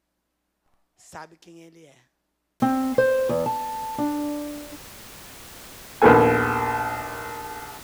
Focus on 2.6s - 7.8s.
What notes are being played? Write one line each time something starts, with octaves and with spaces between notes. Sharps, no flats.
C4
C5
E2
A5
D4
A#1 D#2 A#3 B3 A4 G#5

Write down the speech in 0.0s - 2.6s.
sabe quem Ele é